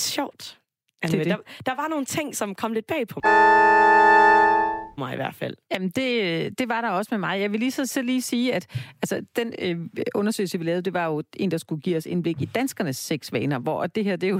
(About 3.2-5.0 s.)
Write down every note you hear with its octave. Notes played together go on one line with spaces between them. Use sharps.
A2 G#3 G#5 A5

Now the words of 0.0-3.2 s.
sjovt. Det, det. Der, der var nogle ting, som kom lidt bag på